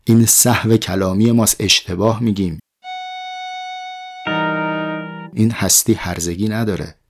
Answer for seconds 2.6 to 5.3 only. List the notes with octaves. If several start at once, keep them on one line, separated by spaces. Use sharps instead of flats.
F#5
E3 G3 D#4 A#4